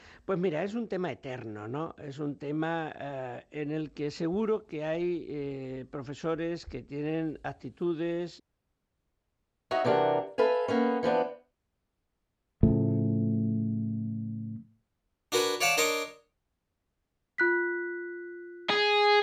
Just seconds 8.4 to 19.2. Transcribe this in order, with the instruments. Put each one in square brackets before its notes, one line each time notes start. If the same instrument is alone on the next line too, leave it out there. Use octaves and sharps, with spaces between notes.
[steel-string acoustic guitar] D#4 F#4 C#5 D#5 E5
C3 E3 D4 F#4 A#4
A4 B4 E5 F5 G#5
A#3 B3 C#4
E3 F3 B3 D4
[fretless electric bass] A2 C#3 F3 A3
[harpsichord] D4 F#4 A#4 B4 G#5
C#5 D5 F5 F#5 A5
D4 A#4 C#5 D#5 C6 D6
[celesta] F4 F#6 B6
[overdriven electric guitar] G#4